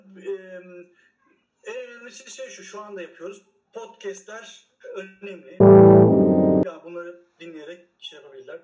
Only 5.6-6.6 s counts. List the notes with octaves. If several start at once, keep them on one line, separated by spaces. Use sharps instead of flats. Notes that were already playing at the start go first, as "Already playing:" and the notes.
Already playing: A2 E3 G3
F#2 D3 G3 C4 D#4